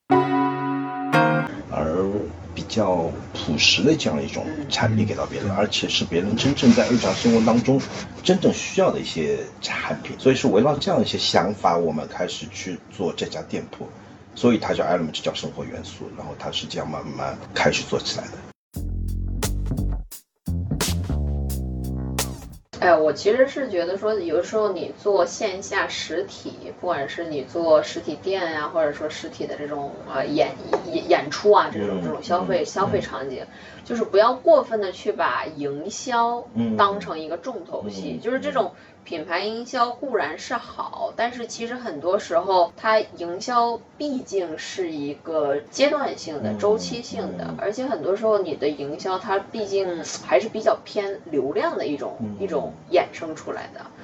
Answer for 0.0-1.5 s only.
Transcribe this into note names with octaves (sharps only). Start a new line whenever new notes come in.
C#3 F#4 B5
D#3 A#3 C5